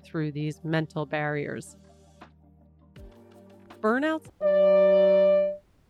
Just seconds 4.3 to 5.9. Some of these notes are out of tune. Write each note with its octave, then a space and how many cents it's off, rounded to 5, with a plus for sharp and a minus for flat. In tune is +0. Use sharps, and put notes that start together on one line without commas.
F#3 +25 D5 +10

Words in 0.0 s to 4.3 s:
through these mental barriers? Burnout's